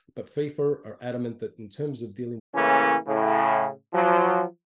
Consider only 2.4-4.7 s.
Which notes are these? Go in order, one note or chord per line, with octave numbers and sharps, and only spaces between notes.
A2 C#3 E3 A#3 C#4
A2 C#3
F3 F#3